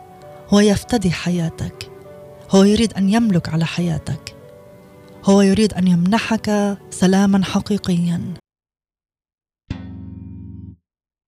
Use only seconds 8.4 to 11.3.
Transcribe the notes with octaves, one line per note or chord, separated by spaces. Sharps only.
E2 G#2 F#3 C4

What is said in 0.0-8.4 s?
هو يفتدي حياتك. هو يريد أن يملك على حياتك. هو يريد أن يمنحك سلاما حقيقيا